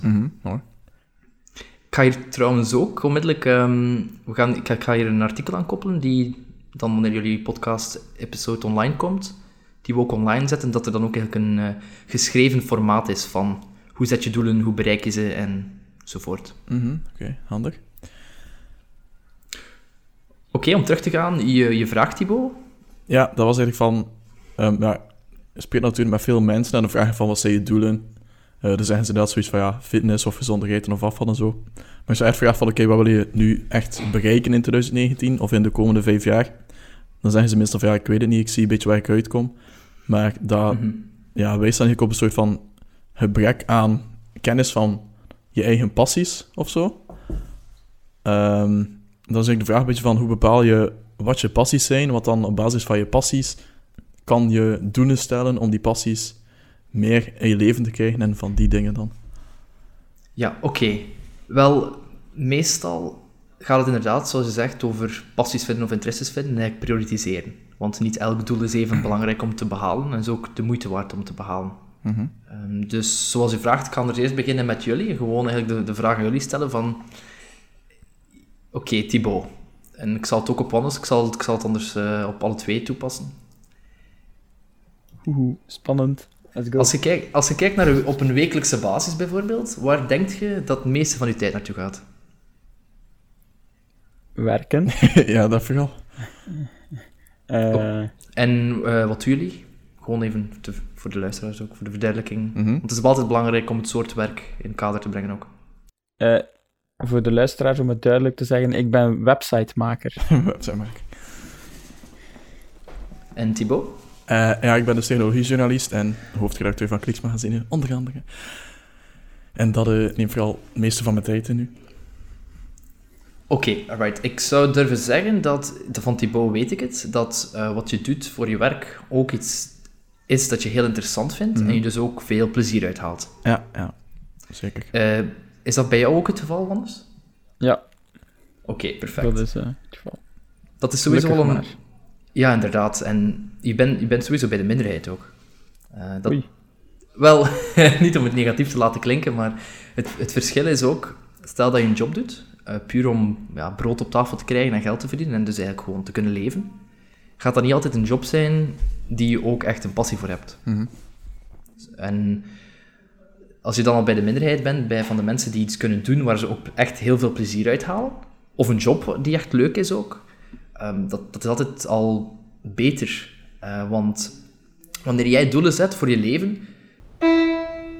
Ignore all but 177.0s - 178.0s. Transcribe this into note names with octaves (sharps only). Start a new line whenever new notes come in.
E4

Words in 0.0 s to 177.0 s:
Mhm, mooi. Ik ga hier trouwens ook onmiddellijk... ehm, we gaan, ik, ga, hier een artikel aan koppelen, die dan wanneer jullie podcast-episode online komt, die we ook online zetten, dat er dan ook eigenlijk een eh, geschreven formaat is van hoe zet je doelen, hoe bereik je ze enzovoort. Mhm, Oké, handig. Oké, om terug te gaan, je, je vraagt Thibaut. Ja, dat was eigenlijk van... ehm ja, je spreekt natuurlijk met veel mensen en dan vraag van wat zijn je doelen? Eh dan zeggen ze inderdaad zoiets van ja, fitness of gezonder eten of afvallen en zo. Maar als je echt vraagt van oké, wat wil je nu echt bereiken in 2019 of in de komende vijf jaar? Dan zeggen ze meestal van ja, ik weet het niet, ik zie een beetje waar ik uitkom. Maar dat, Mhm. ja, wij staan hier op een soort van gebrek aan kennis van je eigen passies of zo. Ehm, dan is eigenlijk de vraag een beetje van hoe bepaal je wat je passies zijn, wat dan op basis van je passies kan je doelen stellen om die passies meer in je leven te krijgen en van die dingen dan. Ja, oké. Wel, meestal gaat het inderdaad, zoals je zegt, over passies vinden of interesses vinden en eigenlijk prioritiseren. Want niet elk doel is even belangrijk om te behalen en is ook de moeite waard om te behalen. Mhm. Ehm, dus zoals je vraagt, ik kan er eerst beginnen met jullie. Gewoon eigenlijk de, de vraag aan jullie stellen van... Oké, Thibaut. En ik zal het ook op anders, ik zal, ik zal het anders eh, op alle twee toepassen. Oeh, spannend. Let's go. Als je kijkt, als je kijkt naar u- op een wekelijkse basis bijvoorbeeld, waar denk je dat het meeste van je tijd naartoe gaat? Werken. ja, dat vooral. Eh, En eh, wat doen jullie? Gewoon even te- voor de luisteraars ook, voor de verduidelijking. Mhm. Want het is altijd belangrijk om het soort werk in kader te brengen ook. eh, voor de luisteraars, om het duidelijk te zeggen, ik ben websitemaker. zeg maar. En Thibaut? Eh, ja, ik ben dus technologiejournalist en hoofdredacteur van Kliksmagazine, onder andere. En dat eh, neemt vooral het meeste van mijn tijd in nu. Oké, alright. Ik zou durven zeggen dat, van Thibaut weet ik het, dat eh, wat je doet voor je werk ook iets is dat je heel interessant vindt Mhm. en je dus ook veel plezier uithaalt. Ja, ja, zeker. Eh, is dat bij jou ook het geval, Wannes? Ja, Oké, perfect. dat is eh, het geval. Dat is sowieso wel een... maar. Ja, inderdaad. En je, bent je bent sowieso bij de minderheid ook. Eh, dat... Oei. Wel, niet om het negatief te laten klinken, maar het, het verschil is ook... Stel dat je een job doet, eh, puur om ja, brood op tafel te krijgen en geld te verdienen, en dus eigenlijk gewoon te kunnen leven, gaat dat niet altijd een job zijn die je ook echt een passie voor hebt. Mhm. En als je dan al bij de minderheid bent, bij van de mensen die iets kunnen doen waar ze ook echt heel veel plezier uit halen, of een job die echt leuk is ook, ehm, dat, dat is altijd al beter. Eh, want wanneer jij doelen zet voor je leven,